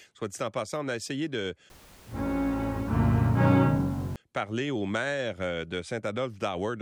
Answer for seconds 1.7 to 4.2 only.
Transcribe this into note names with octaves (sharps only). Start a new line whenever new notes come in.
A1 F2 C#4
C2 F#2 A#2 D3 A3 A#3
G2 B2 D#3 F#3 G#3 C#4
F#1